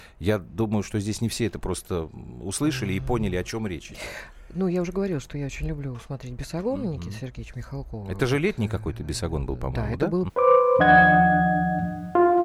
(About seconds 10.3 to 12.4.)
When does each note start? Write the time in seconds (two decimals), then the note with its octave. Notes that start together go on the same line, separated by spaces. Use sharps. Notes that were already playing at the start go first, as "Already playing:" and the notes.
10.36 B4 C5 D6
10.79 D#2 F3 D4 D#5 F#5 G#6
12.15 F4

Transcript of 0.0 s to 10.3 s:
Я думаю, что здесь не все это просто услышали и поняли, о чем речь. Ну, я уже говорил, что я очень люблю смотреть «Бесогон» mm-hmm. Никиты Сергеевича Михалкова. Это же летний какой-то «Бесогон» был, по-моему, да? это да? было mm-hmm.